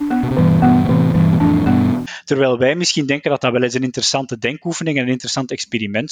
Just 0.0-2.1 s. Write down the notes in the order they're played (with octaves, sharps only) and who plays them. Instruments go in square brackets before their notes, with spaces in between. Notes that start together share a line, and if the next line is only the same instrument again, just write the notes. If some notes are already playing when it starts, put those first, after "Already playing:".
Already playing: [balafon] D4
B3
[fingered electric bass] B2
C3
[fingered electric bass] G2 B2 [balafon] E3
[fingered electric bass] G2 B2 [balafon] B3
[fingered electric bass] B2
[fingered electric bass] A2 C3 [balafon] E3
[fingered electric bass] G2 B2 [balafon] E3
[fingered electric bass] B2
[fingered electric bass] F2 A2 [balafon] D4
[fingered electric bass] G2 B2 [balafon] B3